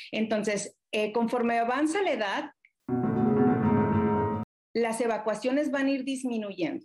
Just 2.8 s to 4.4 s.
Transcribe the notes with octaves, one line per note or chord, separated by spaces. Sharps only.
B2
A2
B2
C#3
B2
A2
G#2
A2
G#2
A2